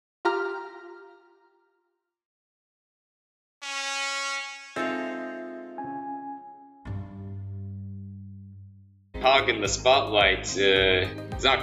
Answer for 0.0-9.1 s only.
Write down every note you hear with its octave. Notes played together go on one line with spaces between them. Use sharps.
F4 G4 A#5 F6
C#4
G#3 C4 D#4 F4 A4 E5 F5
C#4 G#5
G2 G3